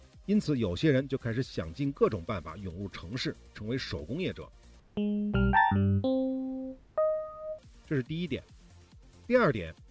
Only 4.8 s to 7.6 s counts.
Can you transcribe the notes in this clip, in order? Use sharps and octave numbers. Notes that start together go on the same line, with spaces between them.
G#3
B1 G3 F6
G5 A5 A#5 A6
G2 G3
C4
D#5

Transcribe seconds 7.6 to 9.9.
这是第一点。第二点，